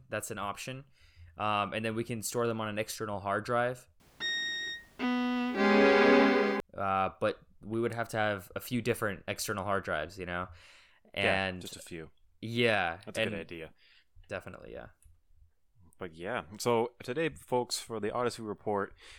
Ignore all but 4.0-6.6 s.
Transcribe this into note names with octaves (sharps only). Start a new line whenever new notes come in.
A#6
B3
G#3 B3 C#4 G4 C6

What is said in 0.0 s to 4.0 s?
That's an option, um, and then we can store them on an external hard drive.